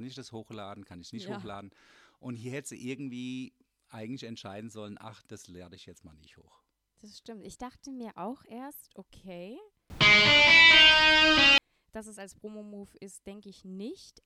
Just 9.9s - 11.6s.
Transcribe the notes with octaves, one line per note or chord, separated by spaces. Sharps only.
G#3
D4
E4
D#4
C#4